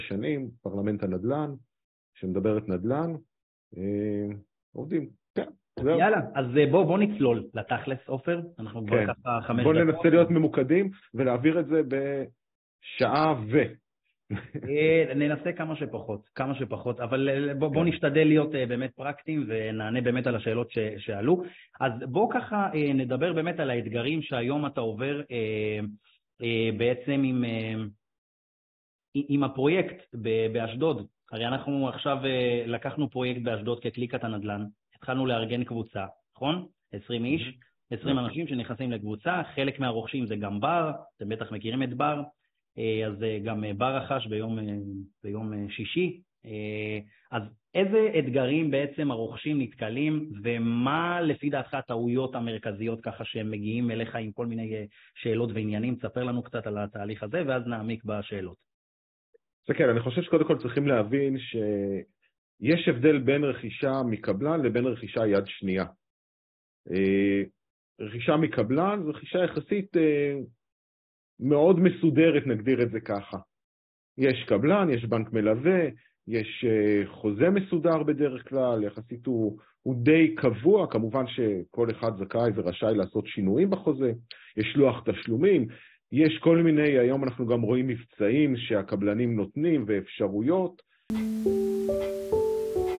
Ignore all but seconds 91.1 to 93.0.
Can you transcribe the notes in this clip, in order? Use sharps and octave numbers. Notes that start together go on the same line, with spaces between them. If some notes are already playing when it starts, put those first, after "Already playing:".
Already playing: A3
G4
D5
A4
F#4